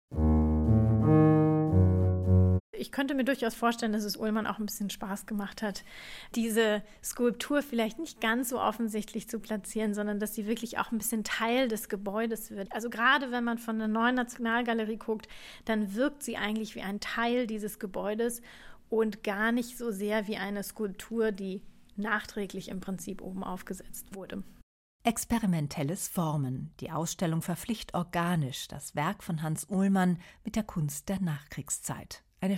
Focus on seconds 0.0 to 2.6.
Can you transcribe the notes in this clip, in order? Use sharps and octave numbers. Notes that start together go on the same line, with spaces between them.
D#2
A2
D#3
F#2
F#2